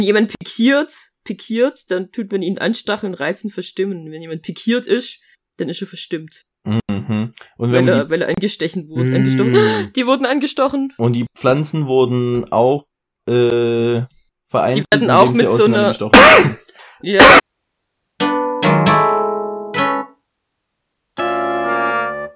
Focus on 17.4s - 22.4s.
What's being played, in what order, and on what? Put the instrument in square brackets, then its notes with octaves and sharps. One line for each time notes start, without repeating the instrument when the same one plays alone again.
[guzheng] B3 D4
D#3 F#3 G#3 A#3 F4
G#3 A3 E4 D5
C#4 A4 B4
[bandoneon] D2 D5 [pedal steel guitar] C#4 E5 [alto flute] F4
[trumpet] A#3